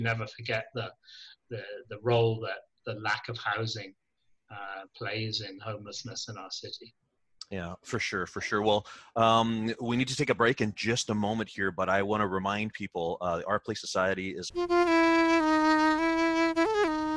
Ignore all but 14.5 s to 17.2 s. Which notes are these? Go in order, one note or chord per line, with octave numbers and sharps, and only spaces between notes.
F4
F4
F4
E4
D#4
E4
E4
A4
G#4
E4
D#4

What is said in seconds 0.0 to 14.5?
never forget the the, the role that the lack of housing uh, plays in homelessness in our city. Yeah, for sure, for sure. Well, um, we need to take a break in just a moment here, but I want to remind people uh, Our Place Society is